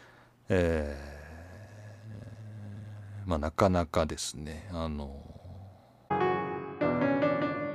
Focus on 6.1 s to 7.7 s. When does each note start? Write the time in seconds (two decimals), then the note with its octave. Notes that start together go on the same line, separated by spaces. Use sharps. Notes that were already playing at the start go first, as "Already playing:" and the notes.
Already playing: F#2 C#3 E3 G#4
6.20 F#4
6.81 E2 B2 D4
7.01 C#4
7.22 D4
7.42 D4